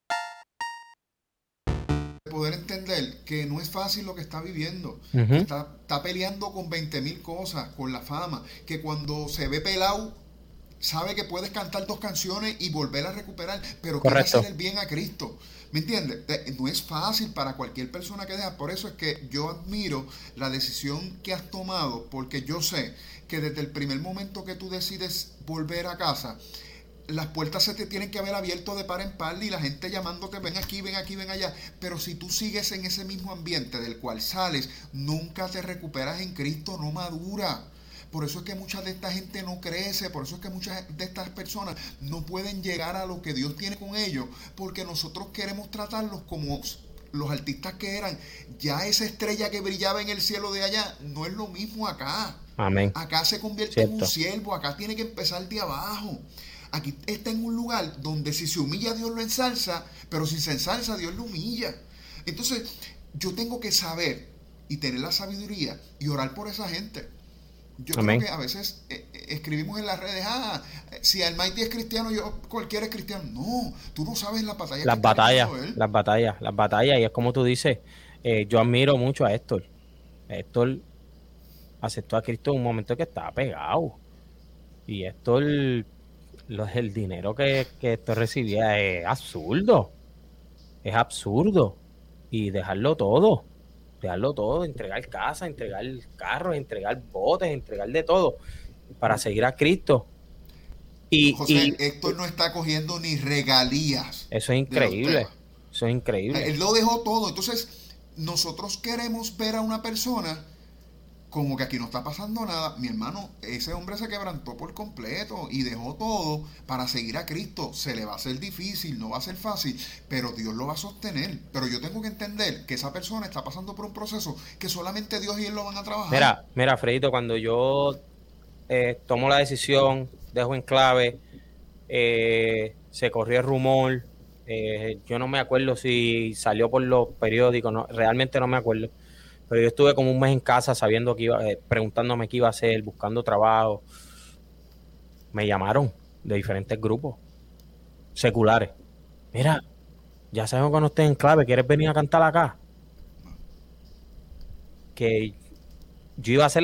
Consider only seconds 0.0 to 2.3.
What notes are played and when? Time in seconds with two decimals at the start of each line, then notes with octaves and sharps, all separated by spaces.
0.10 F5 A5 A#5
0.61 A#5
1.67 A1 D2
1.89 D2 D3